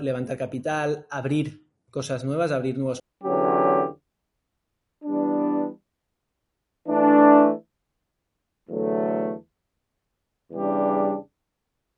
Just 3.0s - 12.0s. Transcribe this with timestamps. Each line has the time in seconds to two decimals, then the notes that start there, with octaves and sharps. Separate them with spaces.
3.23 E2 D3 F#3 C#4 G4
5.05 E3 G3 B3 D4
6.87 E3 A3 D4
8.69 E2 D3 F#3 A3
10.52 E2 C#3 G3 D4 G4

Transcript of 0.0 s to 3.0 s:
levantar capital, abrir cosas nuevas, abrir nuevos